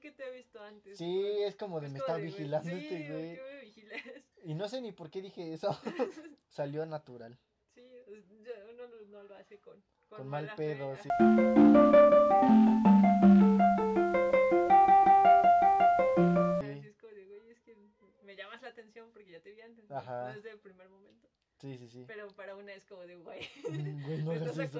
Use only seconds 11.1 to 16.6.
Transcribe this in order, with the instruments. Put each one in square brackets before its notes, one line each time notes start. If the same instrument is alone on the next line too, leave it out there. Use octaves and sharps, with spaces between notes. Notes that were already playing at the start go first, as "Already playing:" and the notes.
Already playing: [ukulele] F5
[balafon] A3 [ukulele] F4
[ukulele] C5
[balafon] A3 D4 [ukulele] F4
[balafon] C4 [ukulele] D5
[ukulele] D5
D5
G4
[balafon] C4
[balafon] A3 [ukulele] A5
[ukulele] A5
[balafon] G3 [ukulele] A5
[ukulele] F5
[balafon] G3 [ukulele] F4
[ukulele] A4
F5
A4
F4
C5
C5
F4
G4
G4
G4
F5
F5
G4
F5
C5
[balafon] F3 [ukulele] F4
[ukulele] D5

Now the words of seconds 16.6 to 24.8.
Ajá, es como de, güey, es que me llamas la atención porque ya te vi antes. Ajá. No desde el primer momento. Sí, sí, sí. Pero para una es como de, güey, Mm, Güey, no ¿me estás eso.